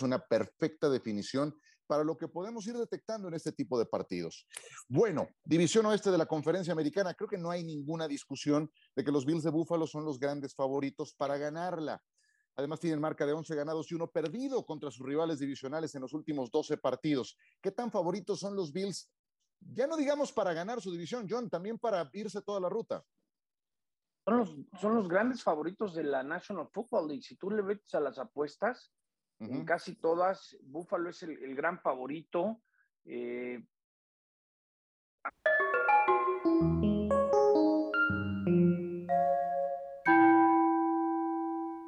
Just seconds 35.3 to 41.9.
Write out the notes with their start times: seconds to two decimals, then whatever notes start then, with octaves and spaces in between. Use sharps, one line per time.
35.46 D#5
35.60 G4
35.74 B4
35.88 G#5
36.08 F#4
36.45 E4
36.61 E2
36.83 G#3
37.11 C#5
37.33 G#4
37.55 D#4
37.94 F6
38.09 G2
38.47 F3
39.09 C#5 F5
40.06 E4 G5 B5 G6 C#7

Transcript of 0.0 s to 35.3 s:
una perfecta definición para lo que podemos ir detectando en este tipo de partidos. Bueno, división oeste de la conferencia americana, creo que no hay ninguna discusión de que los Bills de Buffalo son los grandes favoritos para ganarla. Además tienen marca de 11 ganados y uno perdido contra sus rivales divisionales en los últimos 12 partidos. ¿Qué tan favoritos son los Bills? Ya no digamos para ganar su división, John, también para irse toda la ruta. Son los, son los grandes favoritos de la National Football League. Si tú le ves a las apuestas, en casi todas, Buffalo es el, gran favorito. Eh, a